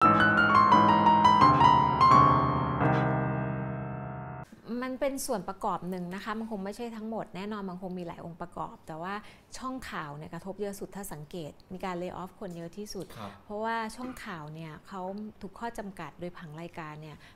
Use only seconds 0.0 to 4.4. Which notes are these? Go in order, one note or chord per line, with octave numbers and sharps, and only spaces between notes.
A1 G#2 E3 E6
F#6
F6
C#6
C6
A1 G#2 E3 B5
A#5
A#5
B5
E1 D2 C3 C6
A#5
B5
C6
E1 D2 C3 C#6
C2 C3 D#3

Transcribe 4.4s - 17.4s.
มันเป็นส่วนประกอบหนึ่งนะคะ มันคงไม่ใช่ทั้งหมดแน่นอนมันคงมีหลายองค์ประกอบ แต่ว่าช่องข่าวเนี่ยกระทบเยอะสุดถ้าสังเกต มีการเลิกออฟคนเยอะที่สุดครับเพราะว่าช่องข่าวเนี่ยเขาถูกข้อจำกัดโดยผังรายการเนี่ย